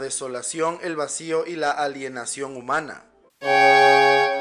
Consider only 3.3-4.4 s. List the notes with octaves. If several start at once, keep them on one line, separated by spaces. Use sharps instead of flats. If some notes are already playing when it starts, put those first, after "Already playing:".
C#3 C#5 G5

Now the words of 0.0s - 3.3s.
desolación, el vacío y la alienación humana.